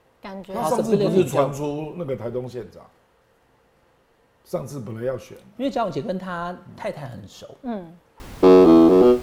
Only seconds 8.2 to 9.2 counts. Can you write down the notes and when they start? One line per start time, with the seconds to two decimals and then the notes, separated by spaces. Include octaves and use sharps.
8.43 F#2
8.65 E2
8.89 F#2
9.02 B2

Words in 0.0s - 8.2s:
感觉他上次不是传出那个台东县长，上次本来要选，因为嘉永杰跟他太太很熟，嗯，